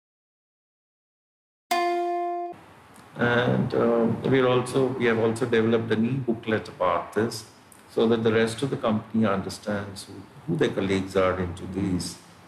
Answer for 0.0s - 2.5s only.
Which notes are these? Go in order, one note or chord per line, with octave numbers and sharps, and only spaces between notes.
F4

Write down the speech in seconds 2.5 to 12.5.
And uh, we're also we have also developed an e-booklet about this so that the rest of the company understands who, who their colleagues are into these